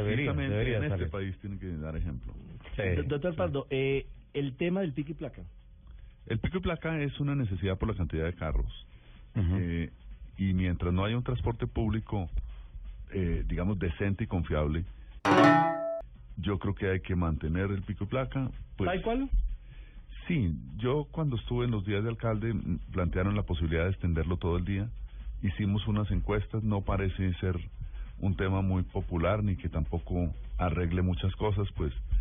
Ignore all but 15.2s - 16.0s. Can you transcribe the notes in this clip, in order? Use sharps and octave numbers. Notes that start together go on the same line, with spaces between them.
G2
F#3
A2
E3